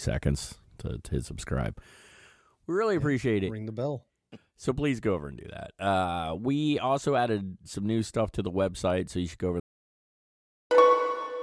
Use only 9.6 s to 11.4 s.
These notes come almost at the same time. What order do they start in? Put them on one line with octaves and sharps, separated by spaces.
B4 A4 C#6